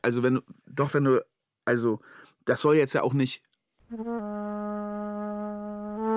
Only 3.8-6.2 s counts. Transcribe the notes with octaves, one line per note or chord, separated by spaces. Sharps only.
A#3
A3
A#3
G#3
A3